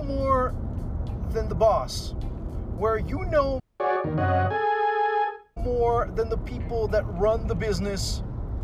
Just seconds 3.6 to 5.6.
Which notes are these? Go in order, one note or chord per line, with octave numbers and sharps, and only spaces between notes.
F#4 G#4 C#5 D5
D#2 D#3
F#2 C3 C#5 D#5 F#5
G#4 A4 G#5